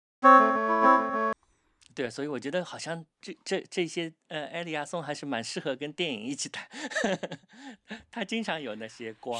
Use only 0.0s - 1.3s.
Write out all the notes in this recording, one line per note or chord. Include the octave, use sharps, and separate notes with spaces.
C4 C#5
A3
A3
E4
C4
A3
A3